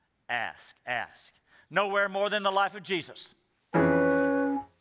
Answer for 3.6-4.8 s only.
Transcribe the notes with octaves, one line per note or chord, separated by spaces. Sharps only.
F2 E3 C#4 G#4 B4 C#5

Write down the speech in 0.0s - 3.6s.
ask, ask. Nowhere more than the life of Jesus.